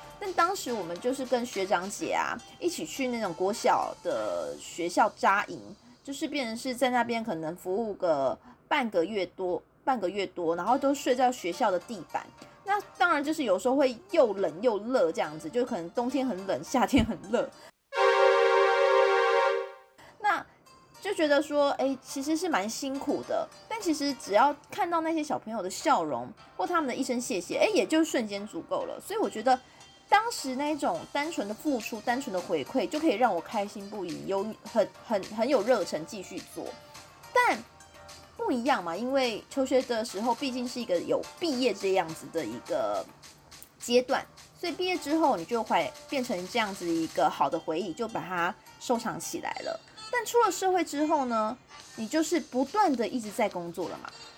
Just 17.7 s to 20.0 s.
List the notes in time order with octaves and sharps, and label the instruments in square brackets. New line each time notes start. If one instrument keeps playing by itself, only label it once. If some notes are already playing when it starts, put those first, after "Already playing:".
[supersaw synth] G4 A#4 C5 C#5